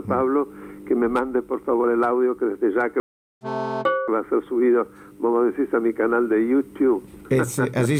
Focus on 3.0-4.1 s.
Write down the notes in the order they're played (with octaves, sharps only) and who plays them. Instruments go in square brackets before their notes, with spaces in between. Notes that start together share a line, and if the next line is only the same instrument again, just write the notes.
[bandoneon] C3 A3
[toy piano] G4 C5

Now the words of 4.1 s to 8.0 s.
va a ser subido, como decís, a mi canal de YouTube. Es, eh, así